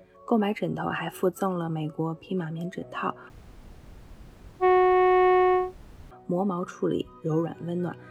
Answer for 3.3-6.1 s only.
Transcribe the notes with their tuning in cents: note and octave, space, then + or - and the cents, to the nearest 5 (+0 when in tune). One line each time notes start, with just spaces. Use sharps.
F#4 -15